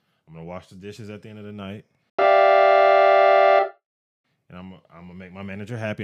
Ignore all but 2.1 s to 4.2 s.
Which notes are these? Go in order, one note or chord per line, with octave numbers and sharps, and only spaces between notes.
G4 D5 E5 F5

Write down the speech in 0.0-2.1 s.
I'm gonna wash the dishes at the end of the night,